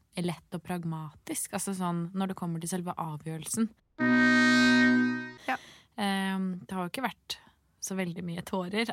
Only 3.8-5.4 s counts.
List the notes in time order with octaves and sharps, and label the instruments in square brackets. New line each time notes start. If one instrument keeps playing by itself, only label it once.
[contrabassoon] B2 [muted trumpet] D#4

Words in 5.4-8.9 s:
Ja. Um, det har jo ikke vært så veldig mye tårer.